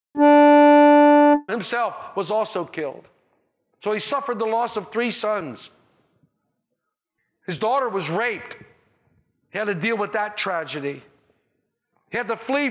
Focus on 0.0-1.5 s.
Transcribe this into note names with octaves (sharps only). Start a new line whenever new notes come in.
D4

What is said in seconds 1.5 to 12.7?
himself was also killed. So he suffered the loss of three sons. His daughter was raped. He had to deal with that tragedy. He had to flee